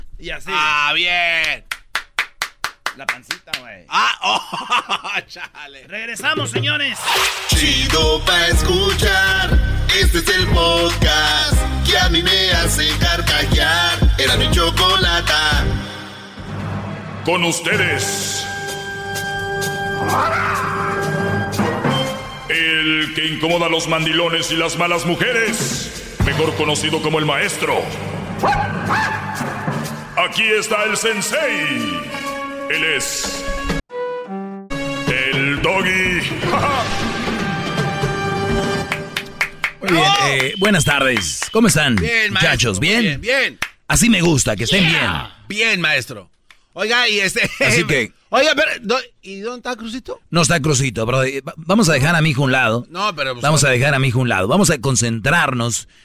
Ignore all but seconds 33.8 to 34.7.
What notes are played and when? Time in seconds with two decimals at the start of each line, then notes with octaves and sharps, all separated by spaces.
33.92 B4
34.28 G3